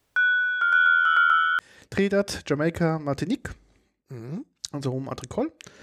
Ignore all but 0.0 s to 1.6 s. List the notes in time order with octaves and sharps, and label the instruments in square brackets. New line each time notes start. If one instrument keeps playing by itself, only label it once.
[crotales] F#6
F6
F#6
F6
E6
F6
E6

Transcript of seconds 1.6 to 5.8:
Trinidad, Jamaika, Martinique, also Rum Agricole.